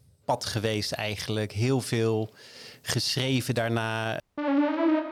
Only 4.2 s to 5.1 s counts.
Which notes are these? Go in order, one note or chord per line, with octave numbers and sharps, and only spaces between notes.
D4
C#4
D4
D#4
E4
D#4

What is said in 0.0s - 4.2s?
pad geweest eigenlijk. Heel veel geschreven daarna.